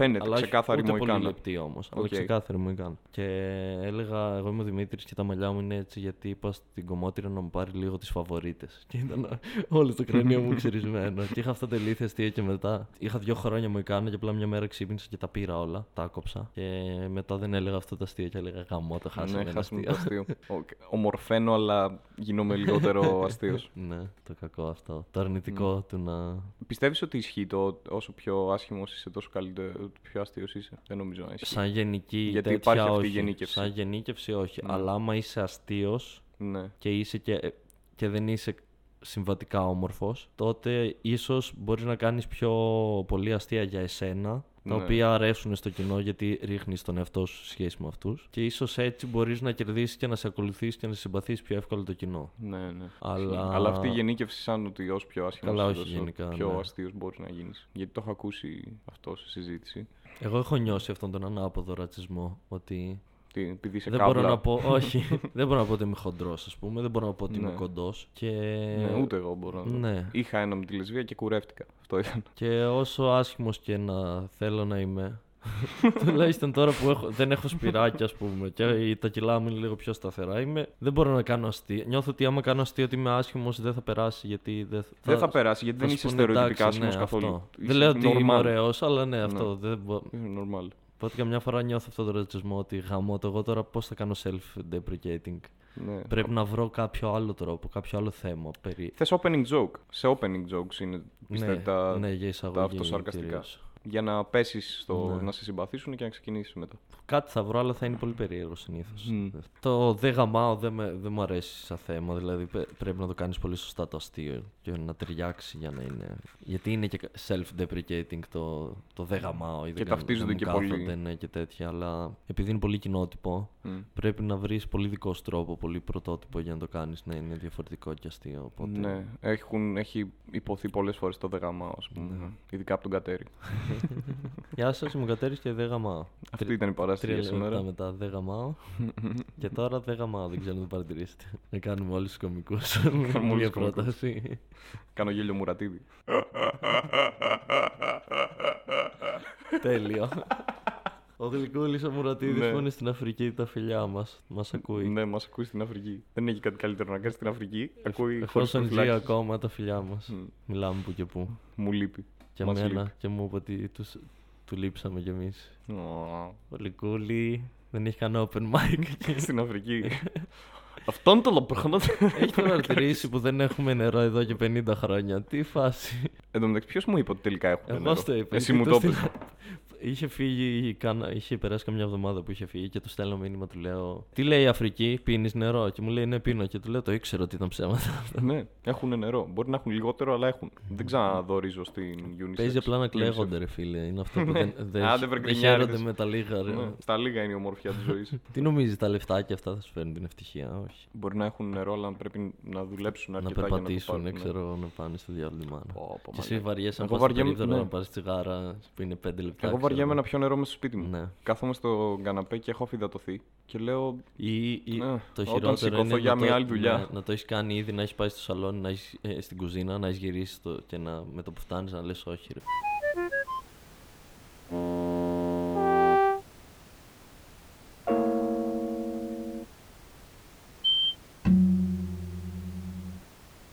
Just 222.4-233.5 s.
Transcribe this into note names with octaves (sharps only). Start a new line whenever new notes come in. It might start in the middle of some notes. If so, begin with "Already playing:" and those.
B5
G#5
D5
F4
C#5
C6
F2
G4
A3 A#3 E4 A#4 C#5 F5
G7
F2 F#3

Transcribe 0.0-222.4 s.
φαίνεται, αλλά όχι ξεκάθαρη ούτε Μοϊκάνα. πολύ λεπτή όμως. Αλλά Οκ. ξεκάθαρη Μοϊκάνα. Και έλεγα, εγώ είμαι ο Δημήτρης και τα μαλλιά μου είναι έτσι γιατί είπα στην κομμότηρα να μου πάρει λίγο τις φαβορίτες. Και ήταν όλο το κρανίο μου ξυρισμένο. και είχα αυτά τα ηλίθια αστεία και μετά. Είχα δύο χρόνια Μοϊκάνα και απλά μια μέρα ξύπνησα και τα πήρα όλα. Τα άκοψα. Και μετά δεν έλεγα αυτό το αστείο και έλεγα γαμό, το χάσαμε ναι, ένα χάσαμε το αστείο. αστείο. Ο- Ομορφαίνω, αλλά γίνομαι λιγότερο αστείος. ναι, το κακό αυτό. Το αρνητικό του να. Πιστεύεις ότι ισχύει το όσο πιο άσχημος είσαι, τόσο καλύτερο, πιο αστείο είσαι; Δεν νομίζω να ισχύει. Σαν γενική Γιατί τέτοια υπάρχει αυτή η όχι. γενίκευση. Σαν γενίκευση όχι. Αλλά άμα είσαι αστείος Ναι. και είσαι και, και δεν είσαι συμβατικά όμορφος, τότε ίσως μπορείς να κάνεις πιο πολύ αστεία για εσένα, τα Ναι. οποία αρέσουν στο κοινό γιατί ρίχνεις τον εαυτό σου σε σχέση με αυτούς και ίσως έτσι μπορείς να κερδίσεις και να σε ακολουθήσει και να σε συμπαθείς πιο εύκολα το κοινό. Ναι, ναι. Αλλά- Αλλά αυτή η γενίκευση, σαν ότι όσο πιο άσχημος Καλά, είσαι, όχι τόσο γενικά, πιο ναι. αστείος μπορείς να γίνεις. Γιατί το έχω ακούσει αυτό σε συζήτηση. Εγώ έχω νιώσει αυτόν τον ανάποδο ρατσισμό, ότι Τι, επειδή είσαι δεν κάβλα. μπορώ να πω, όχι, δεν μπορώ να πω ότι είμαι χοντρός ας πούμε, δεν μπορώ να πω ότι είμαι Ναι. κοντός και... Ναι, ούτε εγώ μπορώ να το ναι. Είχα ένα με τη λεσβία και κουρεύτηκα. Αυτό ήταν. Και όσο άσχημος και να θέλω να είμαι, Τουλάχιστον τώρα που έχω, δεν έχω σπυράκια, ας πούμε, και τα κιλά μου είναι λίγο πιο σταθερά. Είμαι, δεν μπορώ να κάνω αστείο. Νιώθω ότι άμα κάνω αστείο ότι είμαι άσχημος, δεν θα περάσει. Γιατί δεν θα, Δεν θα περάσει γιατί θα δεν σου είσαι πούνε, στερεοτυπικά εντάξει, άσχημος ναι, καθόλου. αυτό. Είσαι Δεν λέω ότι είμαι normal. ωραίος, αλλά ναι, αυτό. Δεν μπο... Είναι normal. Οπότε καμιά φορά νιώθω αυτό το ρατσισμό ότι γαμώ το εγώ τώρα πώς θα κάνω self-deprecating. Ναι. Πρέπει να βρω κάποιο άλλο τρόπο, κάποιο άλλο θέμα. Περί... Θες opening joke. Σε opening jokes είναι πιστεύω ναι, τα, ναι, για εισαγωγή τα αυτοσαρκαστικά. κυρίως. Για να πέσεις στο Ναι. να σε συμπαθήσουν και να ξεκινήσεις μετά. Κάτι θα βρω, αλλά θα είναι πολύ περίεργο συνήθως. Μμ. Το δεν γαμάω δεν, με, δεν μου αρέσει σαν θέμα. Δηλαδή πε- πρέπει να το κάνεις πολύ σωστά το αστείο και να ταιριάξει για να είναι. Γιατί είναι και self-deprecating το, το δεν γαμάω. ή δεν κάνω- ταυτίζονται δεν και μου πολύ. κάθονται, ναι, και τέτοια. Αλλά επειδή είναι πολύ κοινότυπο, Μμ. πρέπει να βρεις πολύ δικός σου τρόπο, πολύ πρωτότυπο για να το κάνεις να είναι διαφορετικό και αστείο. Οπότε... Ναι, έχουν, έχει υποθεί πολλές φορές το δεγαμάω, ας πούμε. Ναι. Ειδικά από τον Κατέρι. Γεια σας, είμαι ο Κατέρης και δεν γαμάω. Αυτή Τρι- ήταν η παράσταση Τρία για λεπτά σήμερα. μετά δεν γαμάω. και τώρα δεν γαμάω, δεν ξέρω αν το παρατηρήσετε. Να κάνουμε όλους τους κομικούς. όλους Μια τους κωμικούς. πρόταση. Κάνω γέλιο μουρατίδι. Τέλειο. Ο Γλυκούλης ο Μουρατίδης Ναι. που είναι στην Αφρική, τα φιλιά μας. Μας ακούει. Ναι, μας ακούει στην Αφρική. Δεν έχει κάτι καλύτερο να κάνει στην Αφρική. Ακούει χωρίς Εφόσον ζει προφυλάξεις. ακόμα τα φιλιά μας. Μμ. Μιλάμε που και που. Μου λείπει. Και Μας εμένα λείπει. και μου είπε ότι τους, του λείψαμε κι εμείς. Ω, Ο Γλυκούλη δεν έχει κανένα open mic. Στην Αφρική. Αυτόν το πράγμα. έχει παρατηρήσει που δεν έχουμε νερό εδώ και 50 χρόνια. Τι φάση. Εν τω μεταξύ, ποιος μου είπε ότι τελικά έχουμε. Εγώ νερό; στο είπα. Εσύ και μου το το στείλα. είπες. Είχε φύγει, κάνα, είχε περάσει καμιά εβδομάδα που είχε φύγει και του στέλνω μήνυμα, του λέω Τι λέει η Αφρική, πίνεις νερό; Και μου λέει Ναι, πίνω. Και του λέω Το ήξερα ότι ήταν ψέματα. Ναι, έχουν νερό. Μπορεί να έχουν λιγότερο, αλλά έχουν. Δεν ξαναδορίζω στην UNICEF. Παίζει απλά να UNICEF. κλαίγονται, ρε φίλε. Είναι αυτό που Ναι. δεν, δεν, Άντε, βρε, δεν γκρινιάριδες. χαίρονται με τα λίγα. Ρε. Ναι, στα λίγα είναι η ομορφιά της ζωής. Τι νομίζεις, τα λεφτάκια αυτά θα σου φέρουν την ευτυχία, όχι. Μπορεί να έχουν νερό, αλλά πρέπει να δουλέψουν να αρκετά για να το περπατήσουν, πάρουν. ναι, ναι. ξέρω, να πάνε στο διάλογο τη μάνα. Πω, πω, Και εσύ μαλάκα. βαριέσαι να Εγώ πας στο βαριέμαι- περίπτερο ναι. να πάρεις τσιγάρα που είναι 5 λεπτά. Εγώ ξέρω. βαριέμαι να πιω νερό μέσα στο σπίτι μου. Ναι. Κάθομαι στο καναπέ και έχω αφιδατωθεί και λέω. Ή, ή Ναι, το όταν χειρότερο σηκωθώ είναι για να μια το, άλλη δουλειά. ναι, να το έχεις κάνει ήδη, να έχεις πάει στο σαλόνι, να έχεις, ε, στην κουζίνα, να έχεις γυρίσει το, και να, με το που φτάνεις να λες: Όχι, ρε